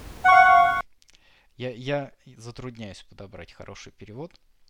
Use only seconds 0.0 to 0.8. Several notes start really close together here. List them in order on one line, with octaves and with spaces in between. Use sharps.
F#5 C#6 F5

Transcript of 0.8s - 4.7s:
Я, я затрудняюсь подобрать хороший перевод